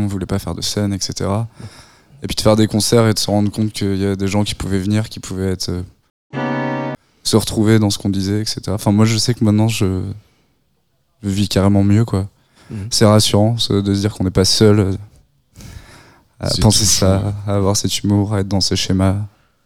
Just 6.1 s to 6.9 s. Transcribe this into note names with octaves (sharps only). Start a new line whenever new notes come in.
C#3 A#3 B3 C#4 D#4 G4